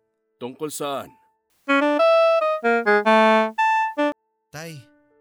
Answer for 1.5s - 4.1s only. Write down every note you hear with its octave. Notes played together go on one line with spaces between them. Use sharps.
C#4
D4
E5
D#5
A#3
G#3
A3
A5
D4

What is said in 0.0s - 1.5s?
Tungkol saan?